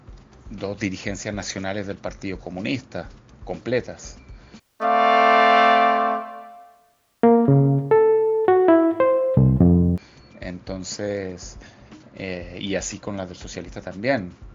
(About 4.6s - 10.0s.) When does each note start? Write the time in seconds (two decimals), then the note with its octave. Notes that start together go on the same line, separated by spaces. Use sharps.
4.82 A3 C4 D5 F5
7.23 A#3
7.48 C#3
7.91 A4
8.48 F#4
8.68 E4
9.00 C5
9.37 C2
9.60 F2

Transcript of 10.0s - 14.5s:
Entonces, eh, y así con las del socialista también.